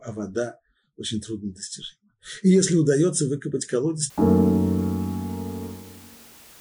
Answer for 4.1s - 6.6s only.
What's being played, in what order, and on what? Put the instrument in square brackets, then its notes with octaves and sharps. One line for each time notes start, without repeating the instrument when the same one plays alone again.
[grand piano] F#2 D#3 A3 A#3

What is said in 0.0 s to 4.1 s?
А вода очень трудно достижима. И если удается выкопать колодец,